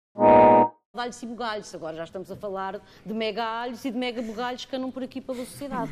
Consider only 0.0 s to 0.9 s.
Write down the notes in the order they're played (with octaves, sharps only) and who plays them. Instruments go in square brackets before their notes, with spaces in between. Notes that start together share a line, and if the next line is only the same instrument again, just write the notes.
[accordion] A#2 G#3 B3 D#4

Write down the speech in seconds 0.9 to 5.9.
de alhos e bugalhos, agora já estamos a falar de mega alhos e de mega bugalhos que andam por aqui pela sociedade.